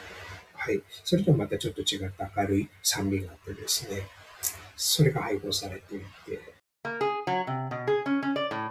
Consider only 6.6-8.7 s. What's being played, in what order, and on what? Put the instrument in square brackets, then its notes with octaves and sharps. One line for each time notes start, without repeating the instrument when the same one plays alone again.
[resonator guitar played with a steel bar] A#3
G#4
F#3
C3
B2
G#4
C#4
C#4
D5
A2